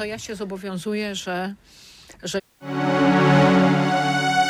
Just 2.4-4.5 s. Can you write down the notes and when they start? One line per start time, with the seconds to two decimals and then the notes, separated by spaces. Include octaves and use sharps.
2.60 D3 F#3 C#4 F#5
3.19 F#5
3.47 F5
3.76 F#5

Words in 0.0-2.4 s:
ja się zobowiązuję, że, że